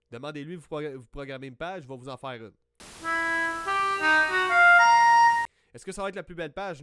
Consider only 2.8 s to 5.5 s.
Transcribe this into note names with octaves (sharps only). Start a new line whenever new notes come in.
E4
G4
D#4
F#4
F5
A#5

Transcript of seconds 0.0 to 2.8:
Demandez-lui, vous, progr- vous programmez une page, je vais vous en faire une.